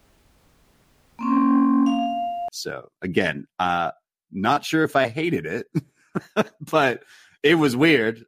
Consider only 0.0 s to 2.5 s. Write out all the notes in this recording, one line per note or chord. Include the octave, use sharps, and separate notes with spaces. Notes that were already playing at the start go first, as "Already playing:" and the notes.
A#3 C4 C#4
F5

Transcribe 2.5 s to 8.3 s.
So again, uh, not sure if I hated it, but it was weird.